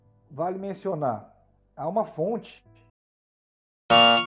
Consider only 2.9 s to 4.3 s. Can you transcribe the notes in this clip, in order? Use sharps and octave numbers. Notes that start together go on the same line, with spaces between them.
A#2 C#6 F6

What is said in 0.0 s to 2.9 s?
vale mencionar, há uma fonte